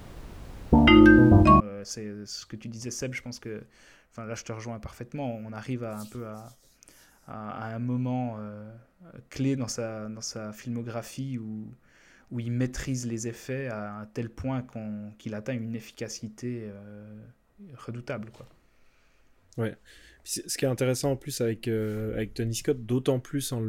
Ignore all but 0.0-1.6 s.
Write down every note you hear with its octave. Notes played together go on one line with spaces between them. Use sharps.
D2 A#3 D4
G#1 A3 D#4 F4
G6
B2
E1 A1 G2
D2 G3 D#5 C#6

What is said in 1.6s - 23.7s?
Euh, c'est ce que tu disais, Seb, je pense que. Enfin, là, je te rejoins parfaitement. On arrive à un peu à, à, un moment euh, clé dans sa, dans sa filmographie où, où il maîtrise les effets à un tel point qu'il atteint une efficacité redoutable. Quoi. Ouais. Ce qui est intéressant en plus avec, euh, avec Tony Scott, d'autant plus en le